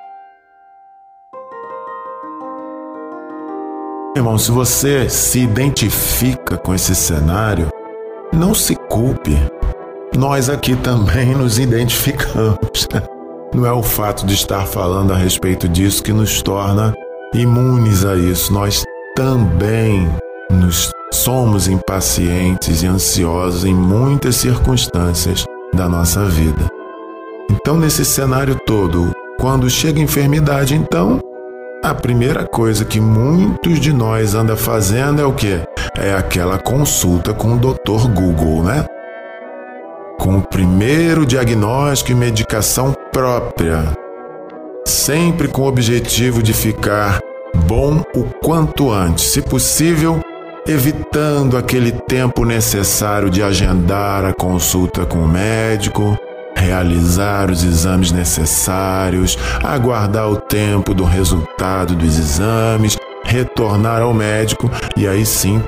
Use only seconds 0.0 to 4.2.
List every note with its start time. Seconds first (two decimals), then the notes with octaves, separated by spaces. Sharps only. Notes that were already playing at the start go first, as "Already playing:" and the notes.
Already playing: F5 G5
1.33 C5
1.51 A#4
1.63 D#5
1.70 C5
1.87 D#5
2.05 C5
2.23 D#4
2.40 C4
2.58 D#4
2.94 A#4
3.12 F4
3.30 D#4
3.39 A#4
3.48 G4